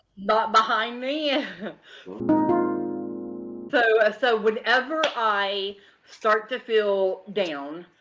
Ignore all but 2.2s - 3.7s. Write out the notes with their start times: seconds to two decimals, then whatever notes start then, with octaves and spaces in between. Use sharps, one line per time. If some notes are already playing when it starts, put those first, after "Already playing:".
Already playing: A#2 G#3 C4 F4
2.29 D#4
2.49 F4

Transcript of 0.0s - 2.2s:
not behind me. Mm-hmm.